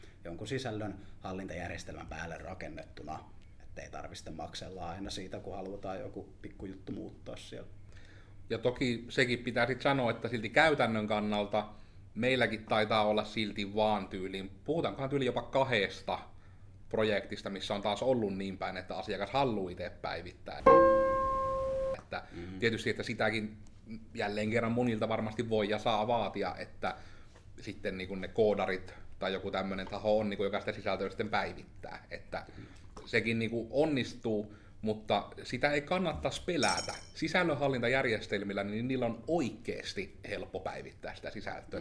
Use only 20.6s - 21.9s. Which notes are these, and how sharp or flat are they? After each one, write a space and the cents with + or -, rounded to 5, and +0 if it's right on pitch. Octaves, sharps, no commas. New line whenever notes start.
C5 +30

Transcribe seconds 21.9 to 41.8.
Että mm-hmm. Tietysti, että sitäkin jälleen kerran monilta varmasti voi ja saa vaatia, että sitten niin ne koodarit tai joku tämmöinen taho on, niin kuin, joka sitä sisältöä sitten päivittää. Että sekin niin kuin onnistuu, mutta sitä ei kannattaisi pelätä. Sisällönhallintajärjestelmillä, niin niillä on oikeasti helppo päivittää sitä sisältöä.